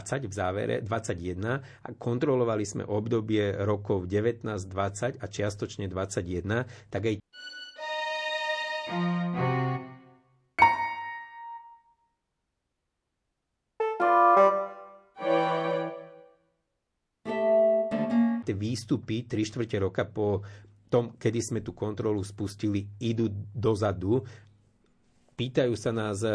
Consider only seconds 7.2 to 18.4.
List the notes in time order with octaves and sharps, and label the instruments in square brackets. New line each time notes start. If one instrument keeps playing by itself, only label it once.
[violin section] F#6
D#5 A#5
[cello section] F3
C3 F#4
[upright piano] A#5 C#7
[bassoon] A4
[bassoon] F4 [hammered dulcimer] B4 D5 C6
[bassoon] G3
[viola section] E3 B4 C#5 D5 G5
[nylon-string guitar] A3 G4 A4 E5
D#2 D3 F3 G3 A3
A#3 C#4